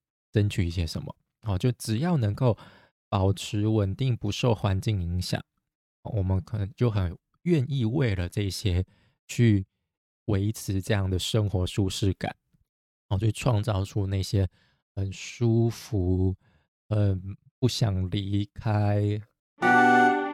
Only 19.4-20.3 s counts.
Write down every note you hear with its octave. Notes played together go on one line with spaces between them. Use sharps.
B2 D4 G4 F#5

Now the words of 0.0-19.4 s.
争取一些什么，哦，就只要能够保持稳定，不受环境影响，我们可能就很愿意为了这些去维持这样的生活舒适感，哦，去创造出那些很舒服、很不想离开、